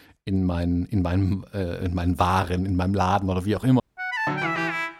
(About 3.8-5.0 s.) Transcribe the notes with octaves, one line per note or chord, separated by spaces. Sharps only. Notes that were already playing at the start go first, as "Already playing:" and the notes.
F#5
B5
A5
D3 F#3
E3 G5
E5
E3 G4
E4